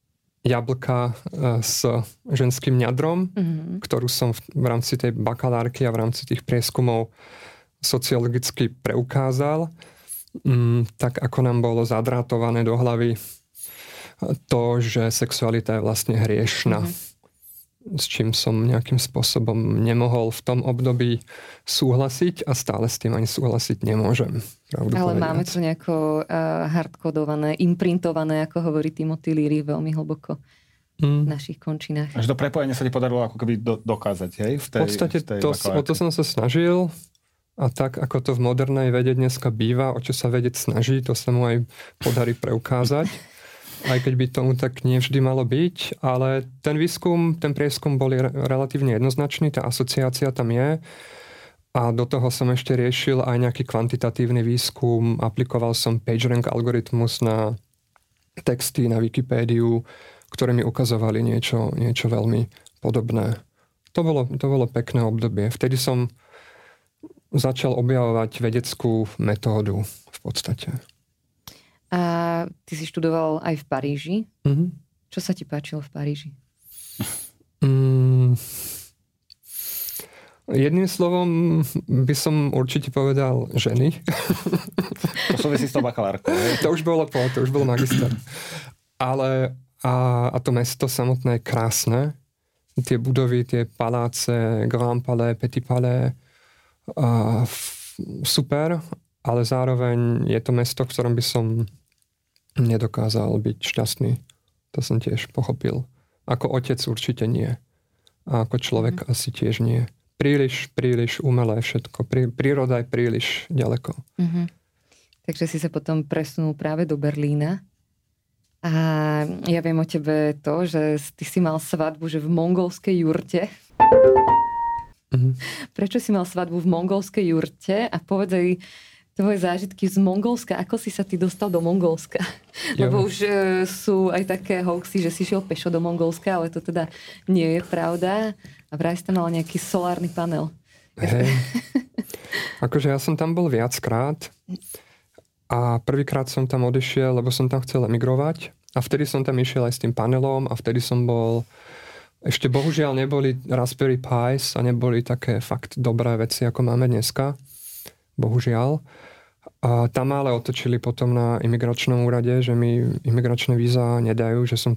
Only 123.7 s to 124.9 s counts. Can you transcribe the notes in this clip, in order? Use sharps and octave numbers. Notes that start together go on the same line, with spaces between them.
A5
C5
G4
A5
A#5